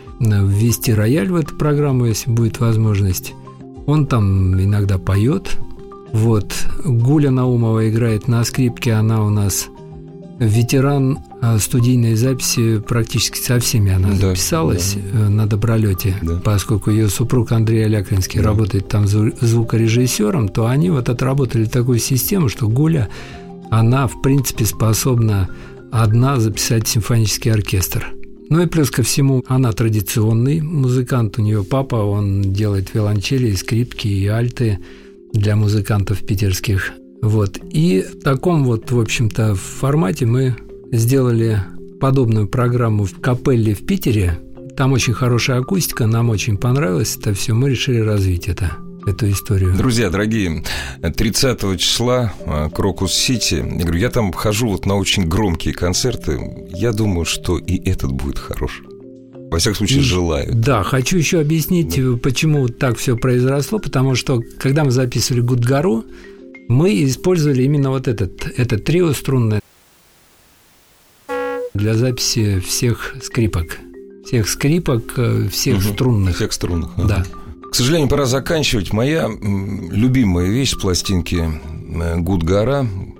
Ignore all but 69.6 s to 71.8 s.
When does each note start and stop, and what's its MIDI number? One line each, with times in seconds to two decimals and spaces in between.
71.29 71.56 61
71.29 71.65 71